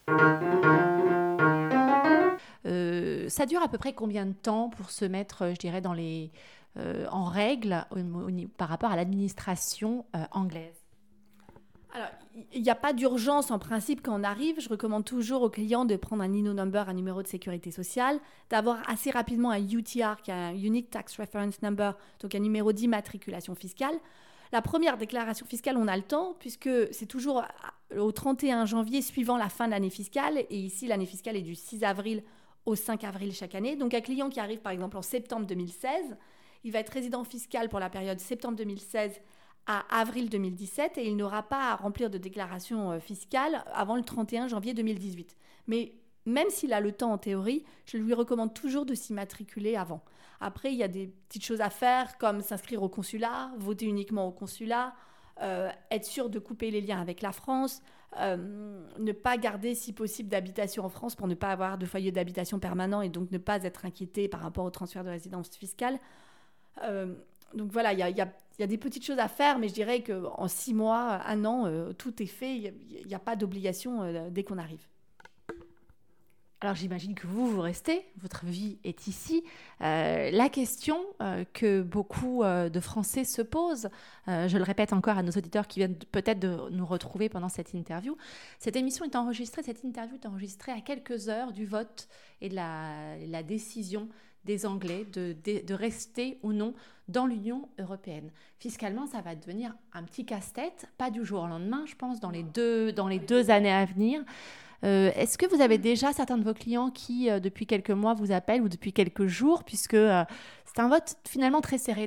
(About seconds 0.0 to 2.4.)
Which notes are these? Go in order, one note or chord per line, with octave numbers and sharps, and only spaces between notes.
D#3
D#3
F3
F#3
D#3
F3
F#3
F3
D#3
C4
C#4
D#4
F4
F#4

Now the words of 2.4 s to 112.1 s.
ça dure à peu près combien de temps pour se mettre, je dirais, dans les, en règle par rapport à l'administration anglaise? Alors, il n'y a pas d'urgence en principe quand on arrive. Je recommande toujours aux clients de prendre un INO number, un numéro de sécurité sociale, d'avoir assez rapidement un UTR, qui est un Unique Tax Reference Number, donc un numéro d'immatriculation fiscale. La première déclaration fiscale, on a le temps, puisque c'est toujours au 31 janvier suivant la fin de l'année fiscale. Et ici, l'année fiscale est du 6 avril au 5 avril chaque année. Donc, un client qui arrive par exemple en septembre 2016, il va être résident fiscal pour la période septembre 2016 à avril 2017 et il n'aura pas à remplir de déclaration euh, fiscale avant le 31 janvier 2018. Mais même s'il a le temps en théorie, je lui recommande toujours de s'immatriculer avant. Après, il y a des petites choses à faire comme s'inscrire au consulat, voter uniquement au consulat, euh, être sûr de couper les liens avec la France, euh, ne pas garder si possible d'habitation en France pour ne pas avoir de foyer d'habitation permanent et donc ne pas être inquiété par rapport au transfert de résidence fiscale donc voilà, il y a, des petites choses à faire, mais je dirais qu'en six mois, un an, euh, tout est fait. Il n'y a, pas d'obligation euh, dès qu'on arrive. Alors j'imagine que vous, vous restez, votre vie est ici. Euh, la question que beaucoup de Français se posent, je le répète encore à nos auditeurs qui viennent peut-être de nous retrouver pendant cette interview, cette émission est enregistrée, cette interview est enregistrée à quelques heures du vote et de la décision des Anglais de, rester ou non dans l'Union européenne. Fiscalement, ça va devenir un petit casse-tête, pas du jour au lendemain, je pense, dans les deux, dans les deux années à venir. Euh, est-ce que vous avez déjà certains de vos clients qui, euh, depuis quelques mois, vous appellent ou depuis quelques jours, puisque euh, c'est un vote finalement très serré.